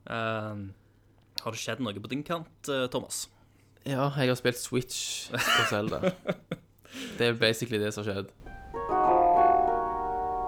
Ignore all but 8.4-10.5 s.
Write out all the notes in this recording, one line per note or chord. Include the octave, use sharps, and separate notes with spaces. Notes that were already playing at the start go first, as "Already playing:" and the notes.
G5
A#4 C#5
G#3 D#4 F#4
F3 B4 A5 D#6
G3 A#3 F#4 G#5
A#4